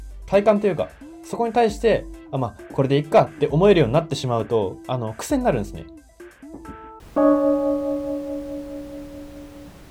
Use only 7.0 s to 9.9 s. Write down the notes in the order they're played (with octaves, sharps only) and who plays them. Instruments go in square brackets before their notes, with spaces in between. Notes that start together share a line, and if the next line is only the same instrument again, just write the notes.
[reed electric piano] D4 C#5 D#5 G#5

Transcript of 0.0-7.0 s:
快感というか、そこに対して、あ、まあ、これでいっかって思えるようになってしまうと、あの、癖になるんですね。